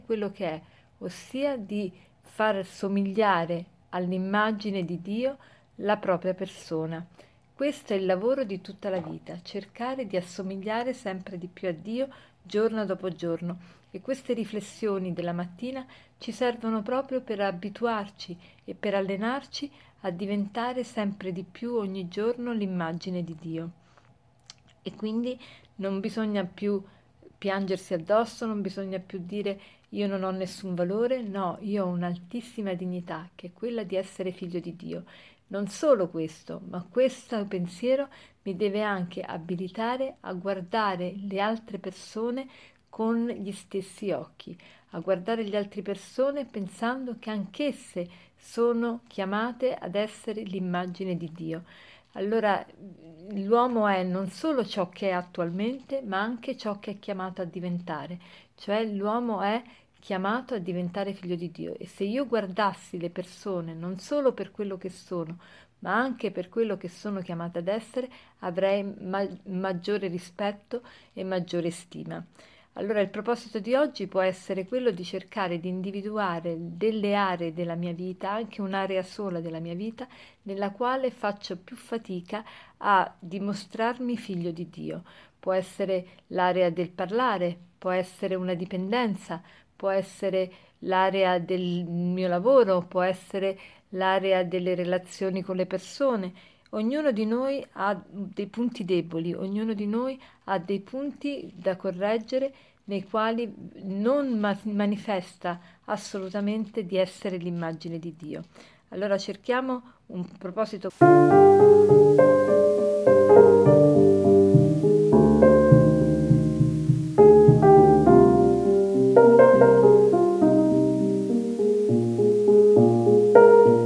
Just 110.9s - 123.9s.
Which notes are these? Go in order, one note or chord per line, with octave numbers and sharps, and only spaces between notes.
D3 F4
G2 G4
G2 G#4
D3 G#4
G2 C5
G#3 D5
G#3 D5
G2 C5
G#4
G2 A#4
D3 D5
G2
G2
D#3
G#3
D2
D2 C5
D#3
D2
D#3
D#3
D#3
D2 G#4
D#3
G4
D2
C2 F4
G3
G3
C3
A#4
A#3
C5
C2
A#4
G3 G#4
G3 F4
C2 D#4
C2
G3
A#3
G#3
A#2
G#3
G#3
A#2
G#3
G#3 A#4
A#2